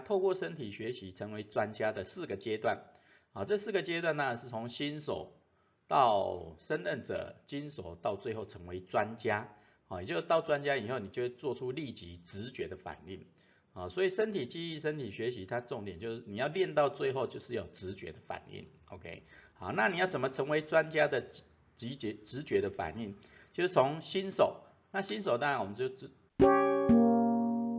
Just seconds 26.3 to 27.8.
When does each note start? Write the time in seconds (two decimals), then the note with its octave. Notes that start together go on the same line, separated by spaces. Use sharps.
26.40 C#4 G4 C#5
26.89 A#3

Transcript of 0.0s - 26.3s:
透过身体学习成为专家的四个阶段。啊，这四个阶段呢，是从新手到胜任者，经手到最后成为专家。啊，也就是到专家以后，你就会做出立即直觉的反应。啊，所以身体记忆、身体学习，它重点就是你要练到最后，就是有直觉的反应。OK，好，那你要怎么成为专家的？直觉直觉的反应，就是从新手，那新手当然我们就知